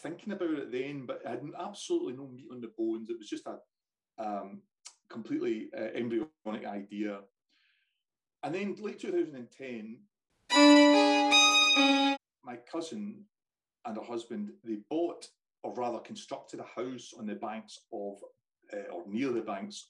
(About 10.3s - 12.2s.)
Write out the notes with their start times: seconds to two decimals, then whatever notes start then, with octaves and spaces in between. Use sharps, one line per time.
10.50 D4 B5
10.93 G#4
11.31 D#6
11.76 C#4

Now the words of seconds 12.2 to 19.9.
my cousin and her husband, they bought or rather constructed a house on the banks of, uh, or near the banks